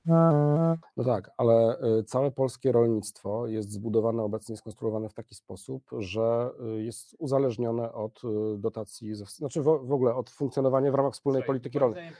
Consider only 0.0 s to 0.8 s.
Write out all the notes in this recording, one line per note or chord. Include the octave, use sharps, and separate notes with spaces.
E3
D3
E3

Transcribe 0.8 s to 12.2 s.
No tak, ale y, całe polskie rolnictwo jest zbudowane obecnie, skonstruowane w taki sposób, że y, jest uzależnione od dotacji, znaczy w, ogóle od funkcjonowania w ramach wspólnej Słuchaj, polityki rolnej.